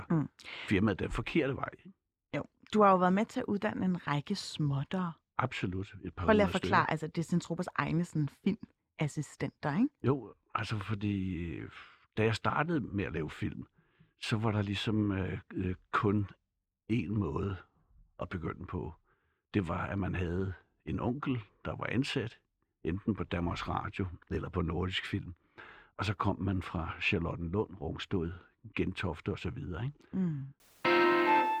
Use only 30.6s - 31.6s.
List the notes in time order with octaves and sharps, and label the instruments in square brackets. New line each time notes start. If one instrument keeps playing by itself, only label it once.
[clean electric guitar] C4 D#4 C5 [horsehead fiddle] F4
[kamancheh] A5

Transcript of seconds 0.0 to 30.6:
Mm. firmaet den forkerte vej. Jo. Du har jo været med til at uddanne en række småtter. Absolut. Et par Prøv lige at forklare, altså det er Centropas egne sådan, filmassistenter, ikke? Jo, altså fordi øh, da jeg startede med at lave film, så var der ligesom øh, øh, kun én måde at begynde på. Det var, at man havde en onkel, der var ansat, enten på Danmarks Radio eller på Nordisk Film. Og så kom man fra Charlottenlund, Rungsted, Gentofte osv. Ikke? Mm.